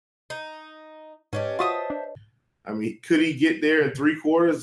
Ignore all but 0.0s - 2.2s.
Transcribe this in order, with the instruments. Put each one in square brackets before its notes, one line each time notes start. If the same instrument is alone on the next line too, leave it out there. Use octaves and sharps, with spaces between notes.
[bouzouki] D#4
[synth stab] G#2 [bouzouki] C#4 D4 G4 [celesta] B4 C#5 D#5
[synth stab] F4 F#4 D#6 [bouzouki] C5 E5 A5
[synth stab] D4